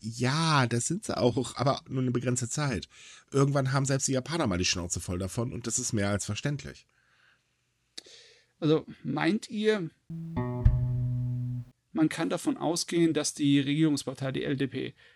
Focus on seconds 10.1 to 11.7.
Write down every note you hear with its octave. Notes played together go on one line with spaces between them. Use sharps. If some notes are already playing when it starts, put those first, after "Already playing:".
Already playing: E3
B2
B2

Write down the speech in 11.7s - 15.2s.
man kann davon ausgehen, dass die Regierungspartei, die LDP,